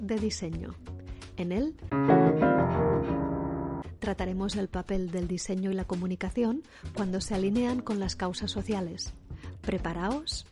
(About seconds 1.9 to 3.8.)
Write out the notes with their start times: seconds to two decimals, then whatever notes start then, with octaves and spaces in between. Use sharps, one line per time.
1.91 C#3
2.08 E3 A3 C#4 F#4
2.25 D#3
2.41 G3 C4 F4
2.58 F1
2.74 D#2 D#3
2.91 C#2
3.07 C#3 E3 G3